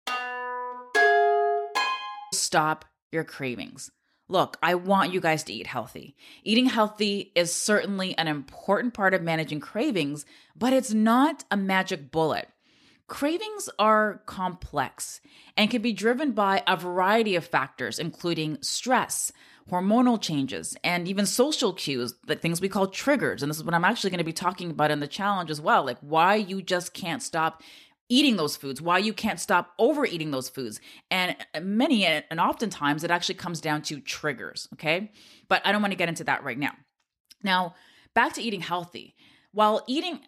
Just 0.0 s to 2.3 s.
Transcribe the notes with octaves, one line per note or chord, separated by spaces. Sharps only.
B3
G#4 F5
G#5 C6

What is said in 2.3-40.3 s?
stop your cravings. Look, I want you guys to eat healthy. Eating healthy is certainly an important part of managing cravings, but it's not a magic bullet. Cravings are complex and can be driven by a variety of factors, including stress, hormonal changes, and even social cues, like things we call triggers. And this is what I'm actually going to be talking about in the challenge as well, like why you just can't stop eating those foods, why you can't stop overeating those foods. And many, and oftentimes it actually comes down to triggers. Okay. But I don't want to get into that right now. Now, back to eating healthy. While eating,